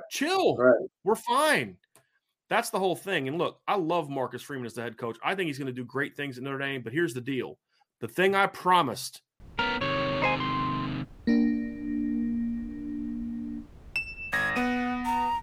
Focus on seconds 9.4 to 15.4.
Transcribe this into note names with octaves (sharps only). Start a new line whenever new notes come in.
B3 C#4 A#4
C3 D#3 C#5
D#4 C5 G#5
C6
A#3 D4
E7
G1 G#6 A#6
B3 F#5 D#7
A#5